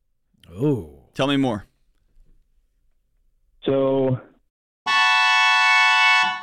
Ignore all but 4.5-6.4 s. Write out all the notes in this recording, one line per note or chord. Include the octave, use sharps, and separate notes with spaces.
F#5 A5 B5 C#6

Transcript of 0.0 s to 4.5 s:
Oh. Tell me more. So,